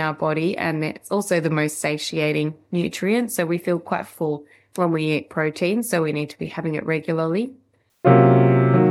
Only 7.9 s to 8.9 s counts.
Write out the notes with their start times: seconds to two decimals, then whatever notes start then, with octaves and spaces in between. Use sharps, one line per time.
8.04 C3 F#3 A#3 C#4 F4
8.73 D#3 F#3 A#3